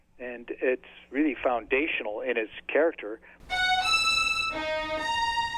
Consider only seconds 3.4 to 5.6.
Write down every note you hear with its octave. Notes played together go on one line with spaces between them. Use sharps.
F#5
E6
D#4
A#5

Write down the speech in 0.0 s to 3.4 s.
And it's really foundational in its character